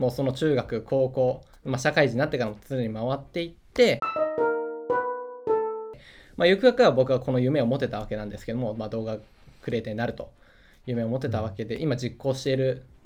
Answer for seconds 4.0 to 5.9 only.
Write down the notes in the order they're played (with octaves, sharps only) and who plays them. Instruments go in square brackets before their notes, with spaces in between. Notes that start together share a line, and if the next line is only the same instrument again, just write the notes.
[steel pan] E6
D#5
A#4
B4
A4